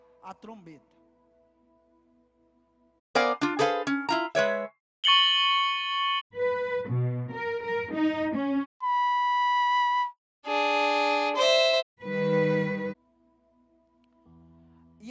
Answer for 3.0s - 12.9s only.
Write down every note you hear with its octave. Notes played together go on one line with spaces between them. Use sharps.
B3 A#4 C5 D5 F5 G#5
D4 F4
G#4 A4 B4 C5 F5
C#4
E4 F4 A#5
G#3 B4 C#5 E5
C#6 A6 C#7 F#7 G7
B4
B2
A#4
A#4
D#4
C#4
B5
D4 G#4
C5 E5
D#3 G3 B4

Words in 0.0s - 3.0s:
a trombeta.